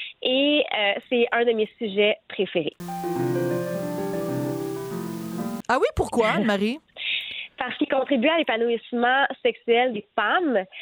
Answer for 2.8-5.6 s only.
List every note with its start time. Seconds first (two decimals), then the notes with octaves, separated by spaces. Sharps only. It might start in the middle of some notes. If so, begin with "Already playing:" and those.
Already playing: F3
2.88 G5
3.04 E3 F4
3.16 C3
3.19 D3 F4
3.35 E3 C5
3.51 F3 D5
3.67 F3 D5
3.74 G3
3.83 D4
3.98 G3 G4
4.13 E3 D5
4.28 C3 D4
4.37 D3
4.45 E3 G4
4.60 G4
4.76 E4
4.91 F3 A3
5.07 A3
5.23 A3
5.31 F3
5.38 G3 A#3